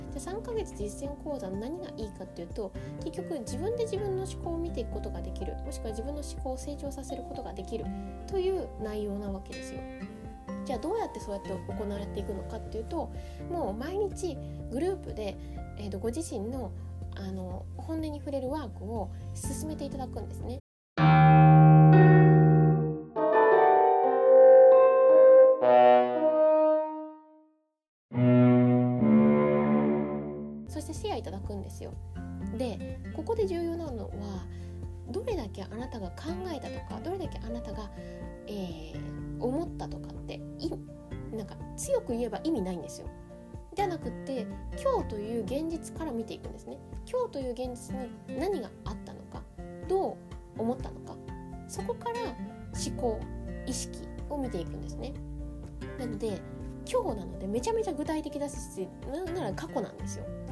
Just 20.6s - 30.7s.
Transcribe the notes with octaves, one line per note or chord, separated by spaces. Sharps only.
D#2
F#4
A3 D#4
A4 B4 D5
G4 A#4 F#5
C4
C5
D#4
B2
D#4
B2
D2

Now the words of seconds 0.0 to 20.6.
じゃ3ヶ月実践講座の何がいいかっていうと 結局自分で自分の思考を見ていくことができるもしくは自分の思考を成長させることができるという内容なわけですよ。じゃあどうやってそうやって行われていくのかっていうともう毎日グループで、えー、とご自身のあの本音に触れるワークを進めていただくんですね。